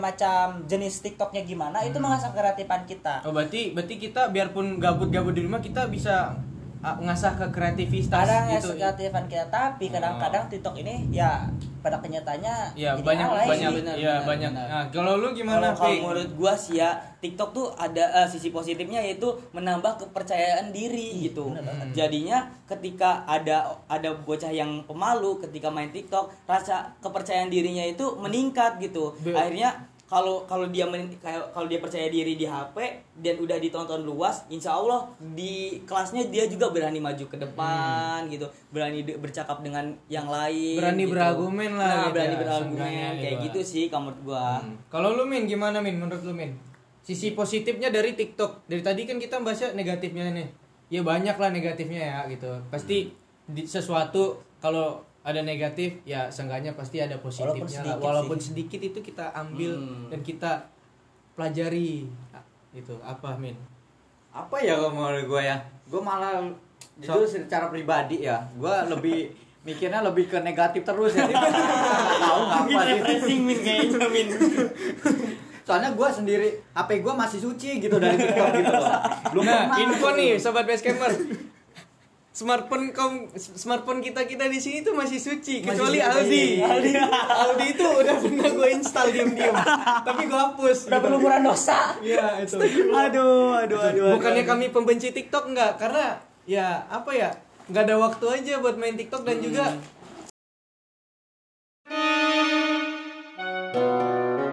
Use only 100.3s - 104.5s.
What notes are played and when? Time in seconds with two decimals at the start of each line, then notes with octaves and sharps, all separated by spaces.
101.91 D4 D#4 D#5
103.38 F#3 F#5
103.74 B2 B3 F4
104.00 D5
104.37 C#3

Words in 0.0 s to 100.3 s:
macam jenis TikToknya gimana, itu mengasah kreatifan kita. Oh berarti berarti kita biarpun gabut-gabut di rumah kita bisa ngasah ke kreativitas Kadang ya gitu. kreatifan kita, tapi kadang-kadang TikTok ini ya pada kenyataannya Ya jadi banyak alay banyak sih. benar, ya banyak. benar. Nah, kalau lu gimana, Kalau kalau Pi? menurut gua sih ya TikTok tuh ada eh, sisi positifnya yaitu menambah kepercayaan diri gitu. bener banget. Jadinya ketika ada ada bocah yang pemalu ketika main TikTok, rasa kepercayaan dirinya itu meningkat gitu. Be- Akhirnya kalau kalau dia men- kalau dia percaya diri di HP dan udah ditonton luas, insya Allah di kelasnya dia juga berani maju ke depan gitu, berani de- bercakap dengan yang lain. Berani gitu. berargumen lah Nah, gitu berani ya, berargumen kayak gitu. gitu sih menurut gua. Hmm. Kalau lu Min gimana Min menurut lu Min? Sisi positifnya dari TikTok. Dari tadi kan kita bahasnya negatifnya nih. Ya banyak lah negatifnya ya gitu. Pasti di sesuatu kalau ada negatif ya seenggaknya pasti ada positifnya Walaupun lah. sedikit Walaupun sih. sedikit itu kita ambil Hmm. dan kita pelajari. Nah, Itu apa Min? apa ya kalau menurut gue ya gue malah jujur secara pribadi ya gue lebih mikirnya lebih ke negatif terus ya Nggak tahu sih refreshing min kayaknya min soalnya gue sendiri HP gue masih suci gitu dari TikTok gitu loh belum Nah, info nih sobat Basecamer. Smartphone kom, smartphone kita kita di sini tuh masih suci Masih kecuali suci. Aldi. Aldi. Aldi itu udah pernah gue install diem-diem. Tapi gue hapus. Udah gitu. berlumuran dosa. Iya, itu. aduh aduh aduh Bukannya kami pembenci TikTok enggak, karena ya apa ya? nggak ada waktu aja buat main TikTok dan juga